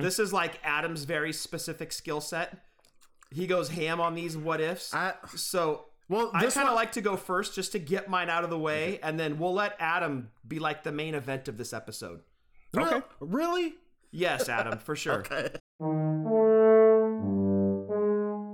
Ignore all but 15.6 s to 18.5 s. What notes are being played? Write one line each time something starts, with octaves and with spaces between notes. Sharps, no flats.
D#3
A3
G2
G#3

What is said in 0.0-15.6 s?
This is like Adam's very specific skill set. He goes ham on these what ifs. I- so Well, I kind of like to go first just to get mine out of the way, and then we'll let Adam be like the main event of this episode. Okay. Really? Yes, Adam, for sure.